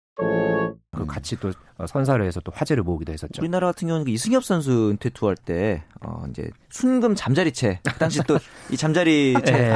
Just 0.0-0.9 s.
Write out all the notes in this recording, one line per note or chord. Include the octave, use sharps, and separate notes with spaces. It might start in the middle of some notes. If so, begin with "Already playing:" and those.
A1 F3 G#3 A4 C#5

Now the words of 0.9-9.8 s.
네, 그 같이 또 선사를 해서 또 화제를 모으기도 했었죠. 우리나라 같은 경우는 그 이승엽 선수 은퇴 투어할 때 어, 이제 순금 잠자리채 그 당시 또 이 잠자리채 네.